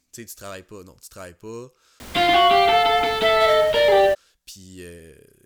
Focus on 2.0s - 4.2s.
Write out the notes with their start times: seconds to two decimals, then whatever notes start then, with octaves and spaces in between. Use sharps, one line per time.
2.15 F4 F5
2.29 F4
2.33 F#4
2.51 G4
2.69 A4
2.86 A4
3.04 A4
3.22 A4 E5
3.40 E5
3.48 D#5
3.74 A#4 D5
3.88 G#4
3.92 G4